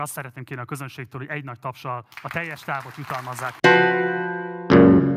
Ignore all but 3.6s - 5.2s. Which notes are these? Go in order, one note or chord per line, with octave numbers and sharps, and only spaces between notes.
F3 F#4 B4
C#2 F#2 A#2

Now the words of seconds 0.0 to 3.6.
azt szeretném kérni a közönségtől, hogy egy nagy tapsal a teljes távot jutalmazzák